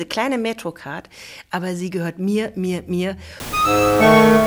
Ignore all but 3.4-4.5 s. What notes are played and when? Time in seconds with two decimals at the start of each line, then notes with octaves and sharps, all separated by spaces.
3.53 D#6
3.64 G#2 E6
4.00 D#3 A3 C#6